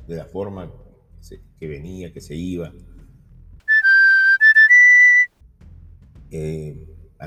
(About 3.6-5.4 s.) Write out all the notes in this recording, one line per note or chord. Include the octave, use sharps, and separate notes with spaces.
A6
G6
A6
A6
B6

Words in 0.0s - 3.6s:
de la forma que, que venía, que se iba,